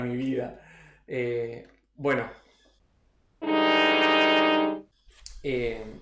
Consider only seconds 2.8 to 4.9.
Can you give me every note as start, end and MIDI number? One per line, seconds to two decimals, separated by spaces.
3.44 4.75 50
3.44 4.75 52
3.44 4.75 55
3.44 4.75 56
3.44 4.75 63